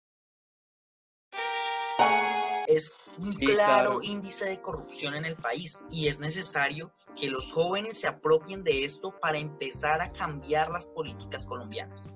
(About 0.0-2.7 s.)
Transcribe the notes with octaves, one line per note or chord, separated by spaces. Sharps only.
G4 A#4
A3 G#4 F#5 G#5 A#5